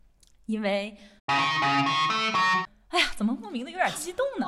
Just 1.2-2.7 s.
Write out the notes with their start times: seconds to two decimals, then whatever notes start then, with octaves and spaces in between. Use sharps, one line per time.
1.29 C#3
1.38 D#3
1.62 C#3
1.86 D#3
2.10 A3
2.35 F#3